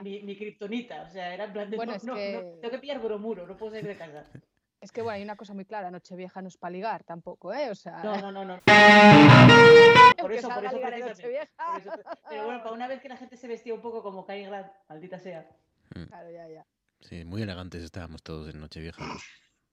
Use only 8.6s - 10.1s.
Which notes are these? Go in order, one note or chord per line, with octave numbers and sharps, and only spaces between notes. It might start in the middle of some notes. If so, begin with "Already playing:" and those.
G#4 D#5
D3
B1
A#4
B4